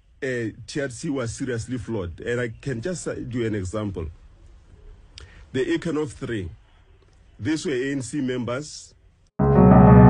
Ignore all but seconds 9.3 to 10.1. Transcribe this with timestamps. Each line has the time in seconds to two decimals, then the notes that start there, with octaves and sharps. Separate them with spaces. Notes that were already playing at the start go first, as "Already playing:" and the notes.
9.39 C#2
9.55 B2 F#3
9.71 C#2
9.87 B2 F#3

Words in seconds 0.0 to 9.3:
uh, TRC was seriously flawed. And I can just do an example. The Eikenhof 3 these were ANC members